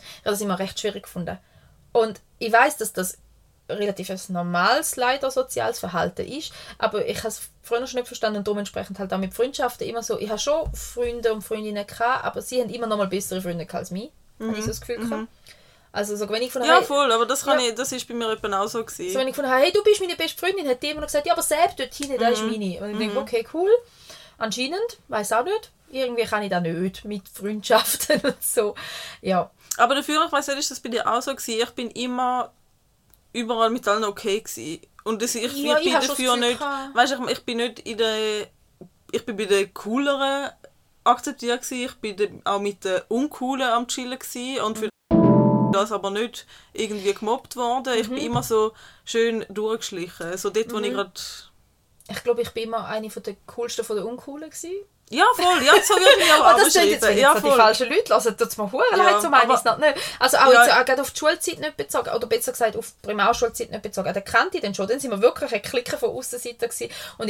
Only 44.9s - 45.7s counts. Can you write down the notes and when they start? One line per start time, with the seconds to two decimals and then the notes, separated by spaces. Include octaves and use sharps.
45.11 D3 F3 G3 A3 D#4 E4
45.23 C3 G#3 A3 D4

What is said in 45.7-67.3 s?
das aber nicht irgendwie gemobbt worden. Ich mhm. bin immer so schön durchgeschlichen. So dort, wo ich mhm. gerade... Ich glaube, ich bin immer eine von der coolsten von den Uncoolen gewesen. Ja, voll, ja, so würde ich auch oh, Das sind jetzt, wenn ja, die falschen Leute hören, tut es mir ja, leid, so meine ich es nicht. Also auch, ja. jetzt, auch gerade auf die Schulzeit nicht bezogen, oder besser gesagt auf die Primarschulzeit nicht bezogen. Den kannte ich dann schon, dann sind wir wirklich ein Klicken von Aussenseiter gewesen und